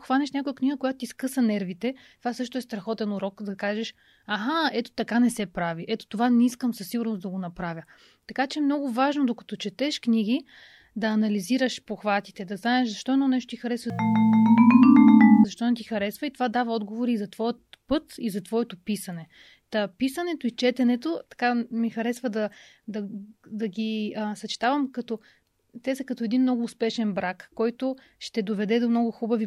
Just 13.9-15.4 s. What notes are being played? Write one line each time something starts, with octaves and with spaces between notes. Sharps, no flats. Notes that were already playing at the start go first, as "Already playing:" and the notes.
Already playing: A#2 F3
A3
A3
A3
A#3
B3
C4
D4
A3
A3
G#3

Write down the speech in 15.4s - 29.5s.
защо не ти харесва и това дава отговори за твоят път и за твоето писане. Та, писането и четенето, така ми харесва да, да, да ги а, съчетавам като те са като един много успешен брак, който ще доведе до много хубави